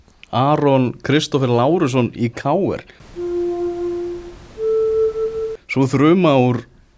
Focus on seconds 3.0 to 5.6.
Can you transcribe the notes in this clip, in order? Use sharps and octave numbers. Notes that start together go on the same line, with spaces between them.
F4
A4